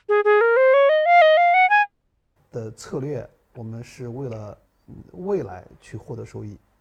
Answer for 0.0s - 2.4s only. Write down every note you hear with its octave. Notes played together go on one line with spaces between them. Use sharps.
G#4
G#4
A#4
C5
C#5
D#5
F5
D#5
F5
F#5
G#5